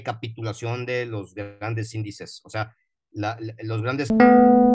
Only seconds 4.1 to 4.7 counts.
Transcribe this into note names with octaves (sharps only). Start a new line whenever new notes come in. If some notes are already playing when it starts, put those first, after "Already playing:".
Already playing: A3
B3